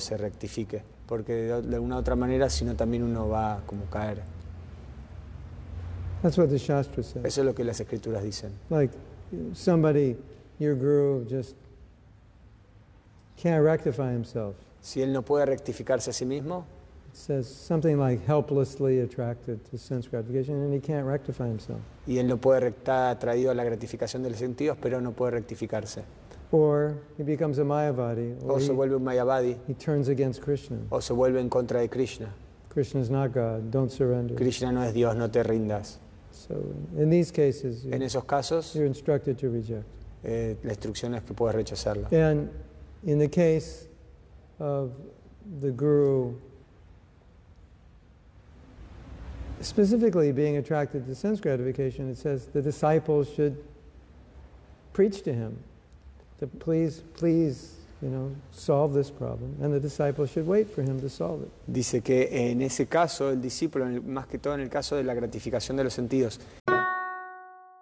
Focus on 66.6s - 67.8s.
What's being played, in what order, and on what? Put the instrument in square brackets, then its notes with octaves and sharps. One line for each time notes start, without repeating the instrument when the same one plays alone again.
[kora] F#4